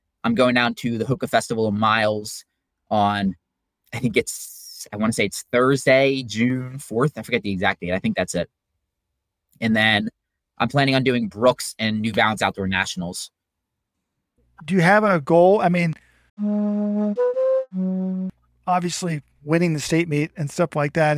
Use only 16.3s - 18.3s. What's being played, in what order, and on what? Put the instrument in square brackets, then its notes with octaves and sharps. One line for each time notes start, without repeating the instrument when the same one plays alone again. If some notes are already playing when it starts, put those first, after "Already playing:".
[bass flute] G#3
B4
C5
F#3